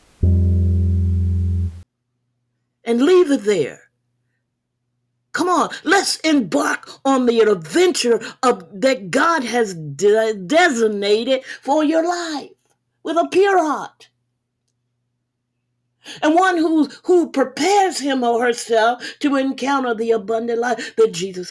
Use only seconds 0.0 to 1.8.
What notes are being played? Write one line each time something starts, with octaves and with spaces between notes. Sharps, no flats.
F2 G3